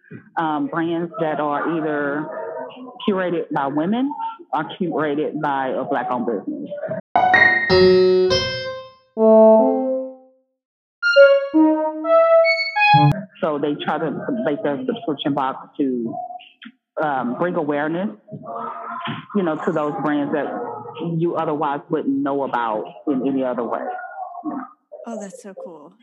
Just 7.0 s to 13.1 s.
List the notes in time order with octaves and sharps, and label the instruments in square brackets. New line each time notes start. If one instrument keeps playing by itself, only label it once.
[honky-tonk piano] F#5
A#6 C7
[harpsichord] F#3
C5
[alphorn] A3
C4
[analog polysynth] F6
C#5
D#4
E5
C#7
G#5
D3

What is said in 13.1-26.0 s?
So they try to make their subscription box to um, bring awareness, you know, to those brands that you otherwise wouldn't know about in any other way. Oh, that's so cool.